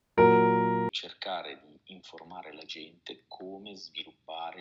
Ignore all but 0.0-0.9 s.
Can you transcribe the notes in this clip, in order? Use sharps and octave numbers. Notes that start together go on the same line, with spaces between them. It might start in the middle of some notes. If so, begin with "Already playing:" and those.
A#2 F#3 A#4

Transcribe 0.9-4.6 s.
cercare di informare la gente come sviluppare